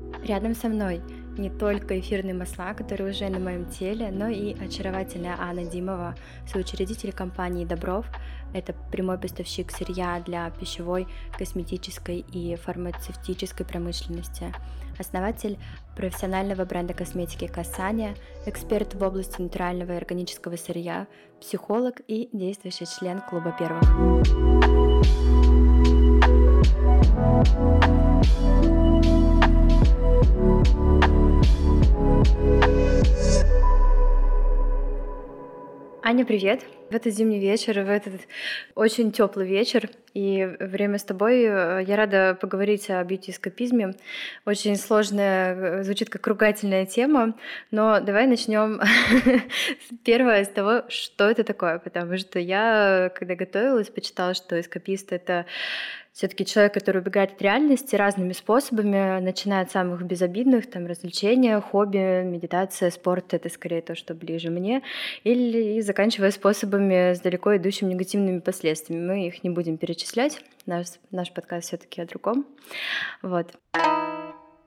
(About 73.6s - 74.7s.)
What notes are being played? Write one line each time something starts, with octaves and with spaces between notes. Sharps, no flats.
E3 D#4 E4